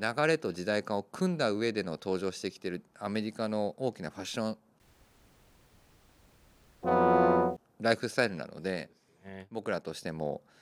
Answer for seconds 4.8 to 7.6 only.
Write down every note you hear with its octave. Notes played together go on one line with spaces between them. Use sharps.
F2 F#3 B3 E4 F4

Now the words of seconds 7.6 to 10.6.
ライフスタイルなのでね僕らとしても